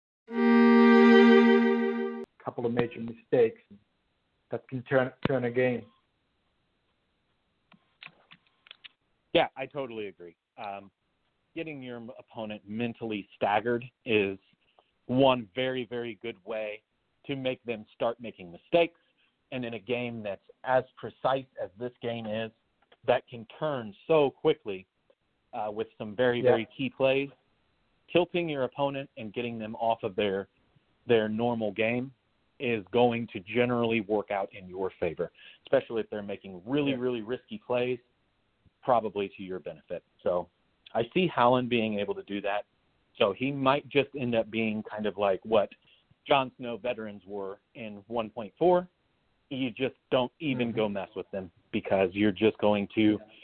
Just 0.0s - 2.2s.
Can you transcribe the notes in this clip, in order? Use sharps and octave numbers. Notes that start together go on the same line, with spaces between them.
A#3 G4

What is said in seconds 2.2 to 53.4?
couple of major mistakes that can turn turn a game. Yeah, I totally agree. Um, getting your opponent mentally staggered is one very very good way to make them start making mistakes and in a game that's as precise as this game is, that can turn so quickly uh, with some very yeah. very key plays, tilting your opponent and getting them off of their their normal game is going to generally work out in your favor, especially if they're making really yeah. really risky plays, probably to your benefit. So I see Howland being able to do that. So he might just end up being kind of like what Jon Snow veterans were in 1.4 you just don't even mm-hmm. go mess with them because you're just going to